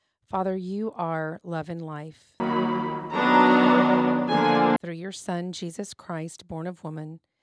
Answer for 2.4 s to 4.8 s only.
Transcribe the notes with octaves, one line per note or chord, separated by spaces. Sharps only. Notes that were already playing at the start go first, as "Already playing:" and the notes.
Already playing: D#3 F#3 A#3 B5
D#3 F#3 B3 D4 A#5
D3 F3 A#3 D4 G#5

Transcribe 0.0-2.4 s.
Father, you are love and life.